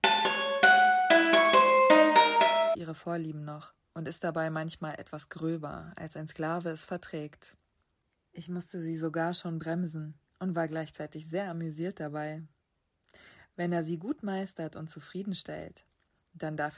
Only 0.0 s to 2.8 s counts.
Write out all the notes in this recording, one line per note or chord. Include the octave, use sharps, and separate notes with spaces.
A5
C#5
F#5
E4
C#6
C5
D#4
A#4
E5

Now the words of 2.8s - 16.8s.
ihre Vorlieben noch und ist dabei manchmal etwas gröber, als ein Sklave es verträgt. Ich musste sie sogar schon bremsen und war gleichzeitig sehr amüsiert dabei. Wenn er sie gut meistert und zufriedenstellt, dann darf